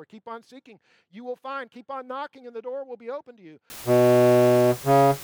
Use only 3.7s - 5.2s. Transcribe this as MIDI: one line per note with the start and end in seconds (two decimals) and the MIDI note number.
3.87 4.71 47
4.85 5.11 49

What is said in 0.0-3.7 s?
Keep on seeking, you will find. Keep on knocking, and the door will be open to you.